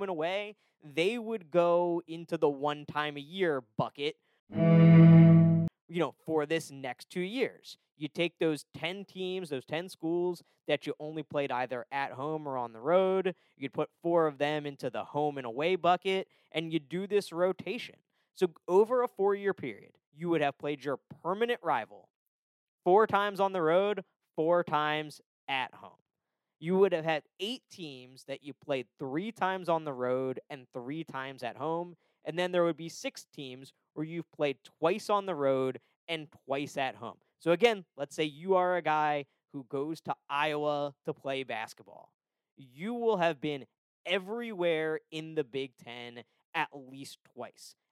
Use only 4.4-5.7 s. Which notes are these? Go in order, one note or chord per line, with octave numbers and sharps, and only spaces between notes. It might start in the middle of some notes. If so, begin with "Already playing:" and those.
G#2 E3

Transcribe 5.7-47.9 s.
you know, for this next two years. You take those 10 teams, those 10 schools that you only played either at home or on the road, you'd put four of them into the home and away bucket, and you do this rotation. So, over a four year period, you would have played your permanent rival four times on the road, four times at home. You would have had eight teams that you played three times on the road and three times at home. And then there would be six teams where you've played twice on the road and twice at home. So, again, let's say you are a guy who goes to Iowa to play basketball. You will have been everywhere in the Big Ten at least twice.